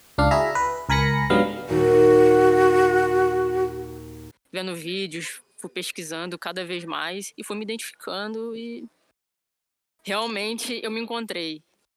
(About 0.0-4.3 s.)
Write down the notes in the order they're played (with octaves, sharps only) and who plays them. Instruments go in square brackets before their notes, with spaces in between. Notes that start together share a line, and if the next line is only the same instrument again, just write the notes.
[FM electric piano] C#2 D4 F5
E4 F#4 G#4 E5 A#5
B4
C#2 A#4 G#5 B5 A#6 C#7
G#2 D3 F#3 G3 B3 F5
[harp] D#2 A#2 [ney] F#4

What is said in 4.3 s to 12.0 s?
vendo vídeos, fui pesquisando cada vez mais e fui me identificando e realmente eu me encontrei.